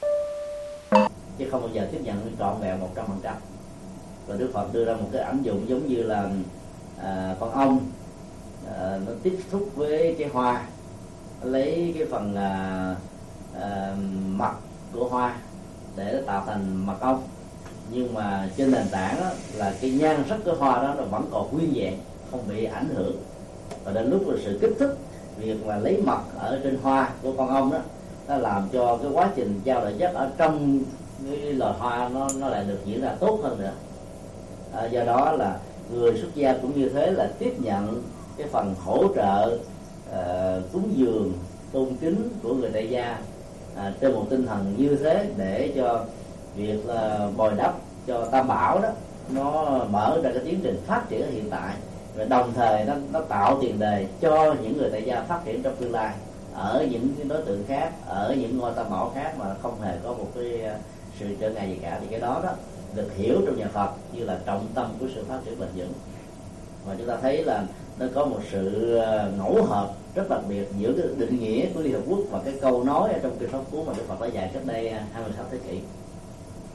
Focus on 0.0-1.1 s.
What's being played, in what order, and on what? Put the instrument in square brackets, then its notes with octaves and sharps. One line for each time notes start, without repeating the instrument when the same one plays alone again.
[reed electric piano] D5
[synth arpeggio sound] G#3 A5 [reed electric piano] C5